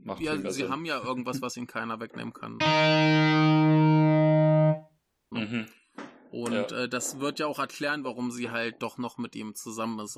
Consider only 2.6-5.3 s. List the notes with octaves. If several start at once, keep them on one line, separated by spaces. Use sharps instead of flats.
D#3 D#4